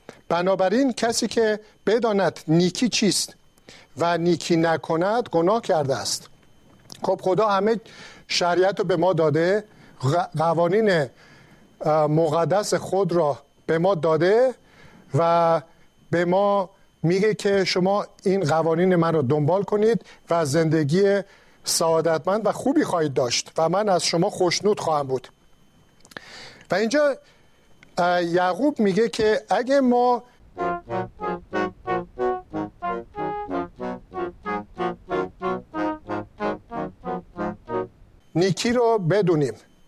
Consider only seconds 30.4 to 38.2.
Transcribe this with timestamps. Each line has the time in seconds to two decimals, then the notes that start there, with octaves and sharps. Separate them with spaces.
30.55 F#2 F3 F4
30.88 A#2 F#3
31.20 F#2 F3 G#4
31.52 G#2 F#3 F#4
31.85 A#2 F3 F#4
32.17 B2 F#3 F#4
32.51 G#2 D#3 F#3
32.82 A#2 F#3 F4
33.14 F#2 D#3 F#3 G#4
33.47 F#2 F3
33.79 B2 F#3
34.12 F#2 F3 F#4
34.44 G#2 F#3 G#4
34.77 A#2 F3 F#4
35.09 F#2 D#3 F#3 F4
35.41 B2 F#3 F4
35.74 G#2 F3 D#4
36.07 G#2 F3
36.39 G#2 D#3 F#3 G#3
36.72 F#2 D#3 F#3 A#3
37.04 F#2 F3 B3
37.36 G#2 F3
37.68 A#2 F#3 D#4